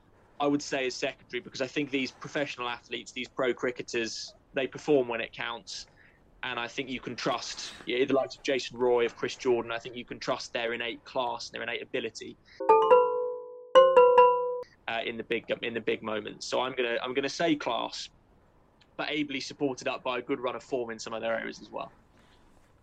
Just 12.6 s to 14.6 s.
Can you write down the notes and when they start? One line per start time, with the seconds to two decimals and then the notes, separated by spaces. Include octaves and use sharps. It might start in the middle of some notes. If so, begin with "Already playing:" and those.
Already playing: E4 G4 C5
12.69 A4 A5
12.82 C6
12.91 B4 B5
13.75 F#4 B4 C5 C6
13.97 B4 B5
14.18 B4 B5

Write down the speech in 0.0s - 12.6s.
I would say, is secondary because I think these professional athletes, these pro cricketers, they perform when it counts. And I think you can trust yeah, the likes of Jason Roy, of Chris Jordan. I think you can trust their innate class, and their innate ability